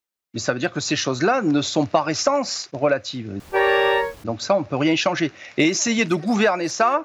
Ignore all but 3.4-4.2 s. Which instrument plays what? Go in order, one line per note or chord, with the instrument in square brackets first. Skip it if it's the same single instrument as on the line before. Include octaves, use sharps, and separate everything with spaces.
[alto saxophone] G4 [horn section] A#4 C#5 [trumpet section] D5 A5 A#5